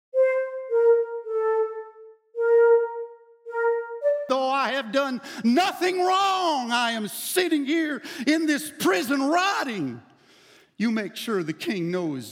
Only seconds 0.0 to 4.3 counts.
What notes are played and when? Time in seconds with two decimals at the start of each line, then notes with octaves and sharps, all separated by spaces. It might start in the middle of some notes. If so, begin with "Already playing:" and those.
0.15 C5
0.70 A#4
1.25 A4
2.35 A#4
3.46 A#4
4.01 D5